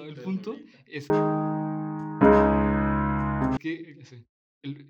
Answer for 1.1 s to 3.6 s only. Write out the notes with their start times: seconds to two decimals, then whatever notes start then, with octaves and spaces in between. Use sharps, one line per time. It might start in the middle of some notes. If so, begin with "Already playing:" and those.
Already playing: D#3 G#3 D#4 G#4
2.21 C#2 C#3 G#3 D#4
3.41 C3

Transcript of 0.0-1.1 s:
el punto es